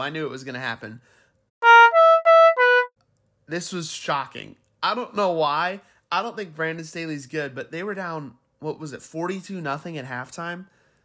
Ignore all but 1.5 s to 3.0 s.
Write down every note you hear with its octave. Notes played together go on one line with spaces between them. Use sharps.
A#4
E5
E5
B4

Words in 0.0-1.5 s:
I knew it was going to happen.